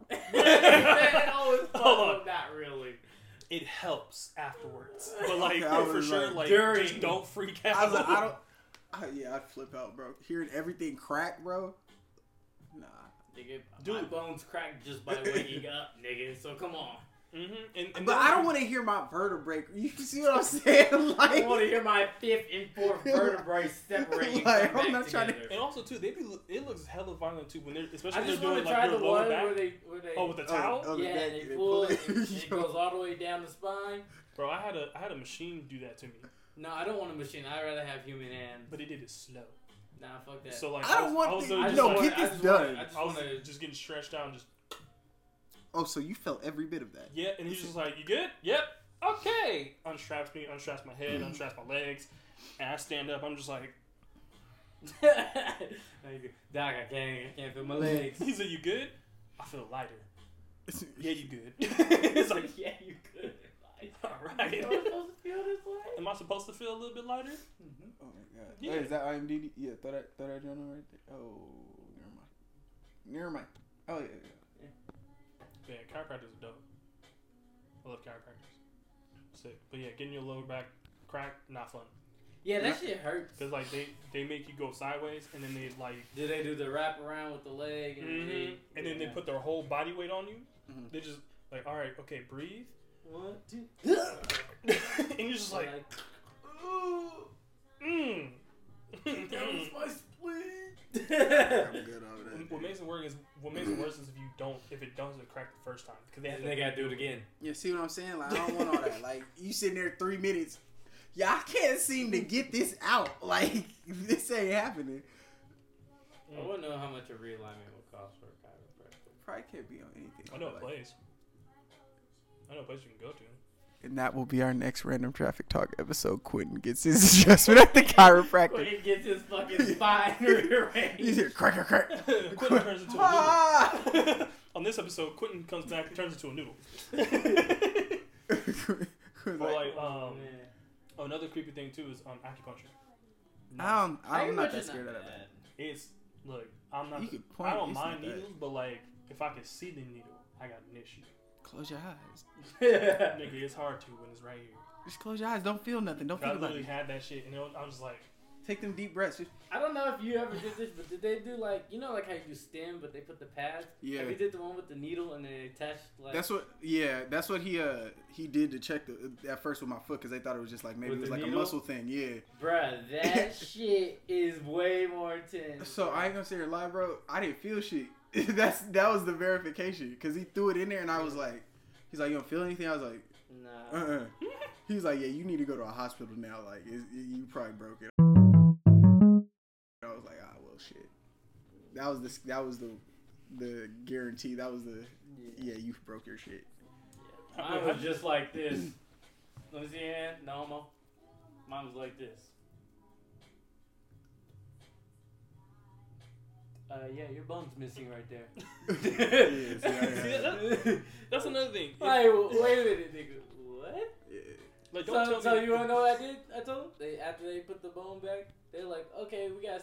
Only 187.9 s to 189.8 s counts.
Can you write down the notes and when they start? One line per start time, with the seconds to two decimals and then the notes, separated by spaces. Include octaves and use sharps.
187.99 E3
188.15 G#2 F#3
188.34 E3
188.66 G#2 E3
188.84 F#3
189.01 G#3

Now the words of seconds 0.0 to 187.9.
oh, it's fun, Hold on. not really. It helps afterwards, but like Okay, I for was sure, like, like during. just don't freak out. I was like, I don't. I, yeah, I'd flip out, bro. Hearing everything crack, bro. Nah. Nigga, my Dude. bones cracked just by waking up, nigga. So come on. Hmm And, and But then- I don't want to hear my vertebrae. You see what I'm saying? I Like, want to hear my fifth and fourth vertebrae separating. Like, come I'm back not trying to- And also too, they be it looks hella violent too when they're especially when they're doing like try your the lower one back. where they where they oh, with the Oh, towel, oh, the yeah, back, they they pull pull it, it. and it goes all the way down the spine. bro. I had a I had a machine do that to me, No, I don't want a machine. I'd rather have human hands. but it did it slow. Nah, fuck that. So like I don't was, want I was the- I no, like, wanna- get I this just wanna- done. I just I was want to. just getting stretched out and just oh, so you felt every bit of that? yeah, and he's just like, "You good? Yep, okay." Unstraps me, unstraps my head, unstraps my legs, and I stand up. I'm just like, Doc, I can't, I can't feel my legs. "He said, you good?" I feel lighter. Yeah, you good? it's like, yeah, you good. All right. Am right. I supposed to feel this way? Am I supposed to feel a little bit lighter? Mm-hmm. Oh my god. Yeah. Wait, is that IMDb? Yeah, throw that, throw that journal right there. Oh, never mind. Never mind. Oh yeah, yeah. Yeah, chiropractors are dope. I love chiropractors. Sick. But yeah, getting your lower back cracked, not fun. Yeah, that shit hurts. Cause like they they make you go sideways and then they like Do they do the wrap around with the leg and, mhm, they, and then they put their whole body weight on you. Mhm. They just like all right, okay, breathe, one, two, and you're just like, "Ooh." mm. That was my spleen. I'm good over that. what makes it work is what makes it worse is if you don't if it doesn't crack the first time because they have And they gotta do it again. Yeah, see what I'm saying? Like I don't want all that. Like you sitting there three minutes. y'all can't seem to get this out. Like this ain't happening. Mm. I want to know how much a realignment would cost for a chiropractor. Probably can't be on anything. I know a Like- place. I know a place you can go to. And that will be our next random traffic talk episode. Quentin gets his adjustment at the chiropractor. He gets his fucking spine rearranged. He's here, crack, crack, crack. Quentin turns into a Ah! noodle. On this episode, Quentin comes back and turns into a noodle. Or like, like, Oh, um, man. another creepy thing too is um, acupuncture. I don't, I'm not that scared of that. It's look, I'm not. You the- could point, I don't mind not bad. needles, but like if I could see the needle, I got an issue. Close your eyes. Nigga, it's hard to when it's right here. Just close your eyes. Don't feel nothing. Don't feel nothing. I think about literally it. had that shit, and it was, I was just like, Take them deep breaths. I don't know if you ever did this, but did they do like you know like how you do stem, but they put the pads? Yeah. Have you did the one with the needle and they attached like? That's what. Yeah, that's what he uh he did to check the at first with my foot because they thought it was just like maybe With it was the like needle? a muscle thing. Yeah. Bruh, that shit is way more intense. So I ain't gonna say here lie, bro. I didn't feel shit. That's that was the verification because he threw it in there and I was like, he's like, you don't feel anything. I was like, Nah. uh. uh He was like, yeah, you need to go to a hospital now. Like, you probably broke it.